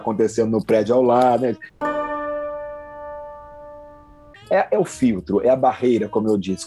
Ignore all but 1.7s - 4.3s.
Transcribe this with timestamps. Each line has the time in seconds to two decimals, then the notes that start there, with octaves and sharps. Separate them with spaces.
1.81 D4 D5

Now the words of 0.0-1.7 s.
acontecendo no prédio ao lado, né?